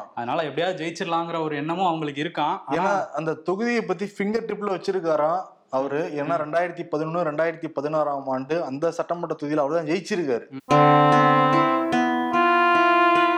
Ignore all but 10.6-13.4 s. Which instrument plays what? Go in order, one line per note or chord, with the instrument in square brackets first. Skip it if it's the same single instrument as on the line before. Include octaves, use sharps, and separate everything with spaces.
[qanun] D3 [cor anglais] C4
[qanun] B3
E4
B3
[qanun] B3 [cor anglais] F4
[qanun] E4
B4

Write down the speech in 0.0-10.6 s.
அதனால எப்படியாவது ஜெயிச்சிடலாங்கிற ஒரு எண்ணமும் அவங்களுக்கு இருக்கான் ஏன்னா அந்த தொகுதியை பத்தி ஃபிங்கர் டிப்ல வச்சிருக்காராம். அவரு ஏன்னா ரெண்டாயிரத்தி பதினொன்னு ரெண்டாயிரத்தி பதினாறாம் ஆண்டு அந்த சட்டமன்ற தொகுதியில அவர் தான் ஜெயிச்சிருக்காரு.